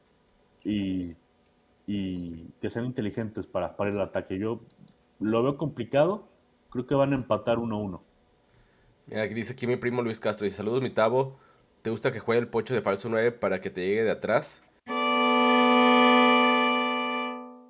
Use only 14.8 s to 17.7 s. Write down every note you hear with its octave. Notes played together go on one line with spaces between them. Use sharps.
B3 A4 D5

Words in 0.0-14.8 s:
y, y que sean inteligentes para, para el ataque. Yo lo veo complicado, creo que van a empatar 1-1. Mira, aquí dice aquí mi primo Luis Castro. Dice, saludos mi tabo. ¿Te gusta que juegue el pocho de falso 9 para que te llegue de atrás?